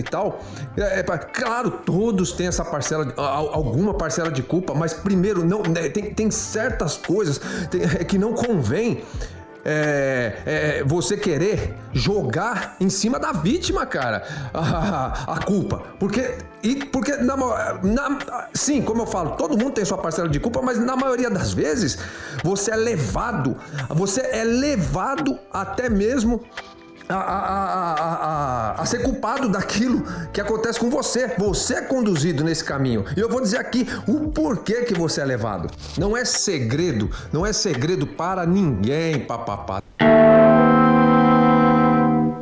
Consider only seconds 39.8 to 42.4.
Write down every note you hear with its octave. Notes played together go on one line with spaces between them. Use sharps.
D#2 A3
C4
B3